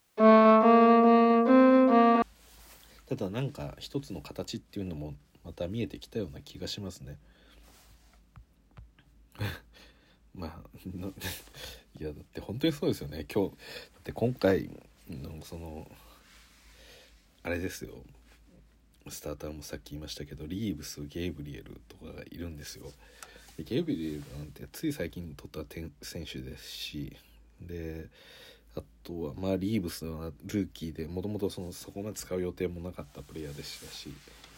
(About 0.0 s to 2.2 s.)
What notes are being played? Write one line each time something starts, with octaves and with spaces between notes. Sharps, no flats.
A3
A#3
A#3
C4
A#3